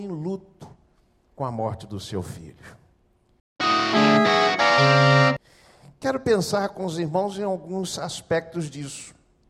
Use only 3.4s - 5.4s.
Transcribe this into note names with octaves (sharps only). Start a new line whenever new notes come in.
A2 F#4 D#6
D3 F3 A3 G#4 E5
G2 F#4 C#7
B3 G#4 D5 F5 A#5
C#3 C4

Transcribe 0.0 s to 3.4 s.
em luto com a morte do seu filho.